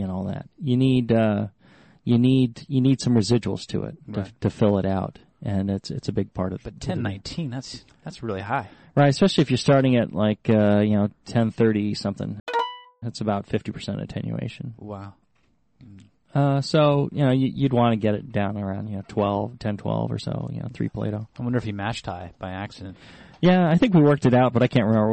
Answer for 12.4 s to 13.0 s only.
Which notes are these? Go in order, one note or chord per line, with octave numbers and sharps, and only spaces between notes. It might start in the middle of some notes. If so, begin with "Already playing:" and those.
B4
A#4
B5